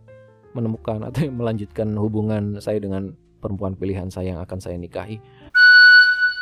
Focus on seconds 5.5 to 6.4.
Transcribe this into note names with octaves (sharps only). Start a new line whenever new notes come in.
F#6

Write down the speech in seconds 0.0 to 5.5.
menemukan atau melanjutkan hubungan saya dengan perempuan pilihan saya yang akan saya nikahi,